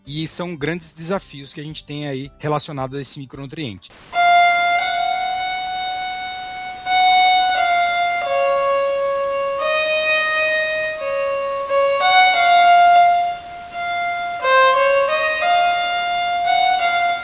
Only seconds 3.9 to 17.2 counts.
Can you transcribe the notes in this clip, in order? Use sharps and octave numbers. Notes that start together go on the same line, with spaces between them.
F5
F#5
F#5
F5
C#5
D#5
C#5
C#5
F#5
F5
F5
C5
C#5
D#5
F5
F#5
F5